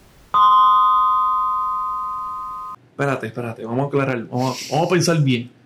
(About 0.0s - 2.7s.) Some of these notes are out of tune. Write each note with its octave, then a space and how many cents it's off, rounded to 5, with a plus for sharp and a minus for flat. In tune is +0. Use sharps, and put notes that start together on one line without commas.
C6 -15 D#6 +0